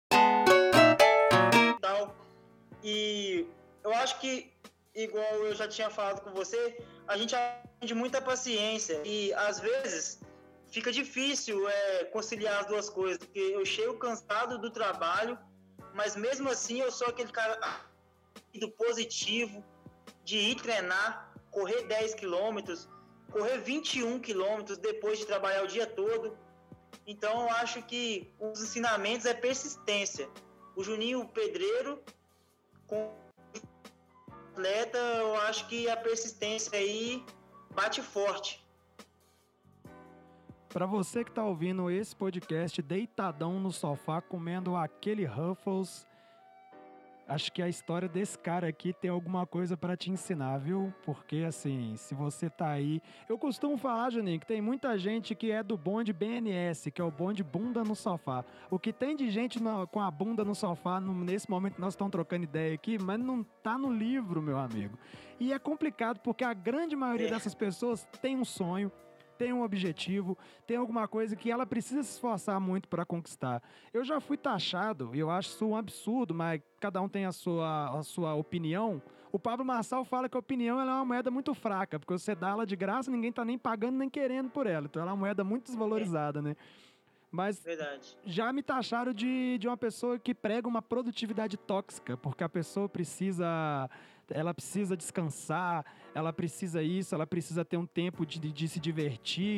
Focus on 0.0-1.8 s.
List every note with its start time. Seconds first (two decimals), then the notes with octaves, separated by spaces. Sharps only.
0.11 G#3 B3 A5
0.46 F#4 C#5
0.72 A#2 D#4 F#4 E5
0.99 A4 D5 E5 G#5
1.31 A#2 F#3
1.52 A#3 E4 A#4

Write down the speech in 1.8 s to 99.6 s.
tal. E eu acho que, igual eu já tinha falado com você, a gente aprende muita paciência e às vezes fica difícil é, conciliar as duas coisas, porque eu chego cansado do trabalho, mas mesmo assim eu sou aquele cara do positivo de ir treinar, correr 10 quilômetros, correr 21 quilômetros depois de trabalhar o dia todo então eu acho que os ensinamentos é persistência. O Juninho Pedreiro com atleta, eu acho que a persistência aí bate forte. Para você que está ouvindo esse podcast deitadão no sofá comendo aquele Ruffles acho que a história desse cara aqui tem alguma coisa para te ensinar, viu? Porque assim, se você tá aí. Eu costumo falar, Juninho, que tem muita gente que é do bonde BNS, que é o bonde bunda no sofá. O que tem de gente com a bunda no sofá, no, nesse momento nós estamos trocando ideia aqui, mas não tá no livro, meu amigo. E é complicado porque a grande maioria é. dessas pessoas tem um sonho tem um objetivo, tem alguma coisa que ela precisa se esforçar muito para conquistar. Eu já fui taxado, e eu acho isso um absurdo, mas cada um tem a sua, a sua opinião. O Pablo Marçal fala que a opinião é uma moeda muito fraca, porque você dá ela de graça, ninguém tá nem pagando nem querendo por ela. Então ela é uma moeda muito desvalorizada, né? Mas Verdade. já me taxaram de, de uma pessoa que prega uma produtividade tóxica, porque a pessoa precisa ela precisa descansar, ela precisa isso, ela precisa ter um tempo de, de se divertir